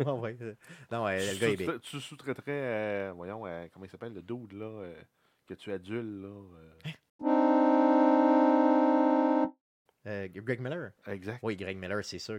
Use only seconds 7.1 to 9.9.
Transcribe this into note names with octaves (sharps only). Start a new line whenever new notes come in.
C4 D4 D#4